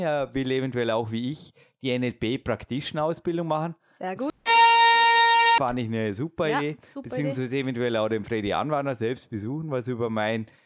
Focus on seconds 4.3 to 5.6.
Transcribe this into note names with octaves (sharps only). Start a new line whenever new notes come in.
A#4